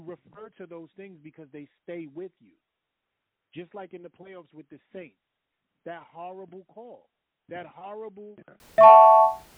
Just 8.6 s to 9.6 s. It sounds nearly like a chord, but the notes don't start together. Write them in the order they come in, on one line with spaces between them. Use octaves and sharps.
E5 C#6 A5 F#5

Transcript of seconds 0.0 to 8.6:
refer to those things because they stay with you. Just like in the playoffs with the Saints, that horrible call, that horrible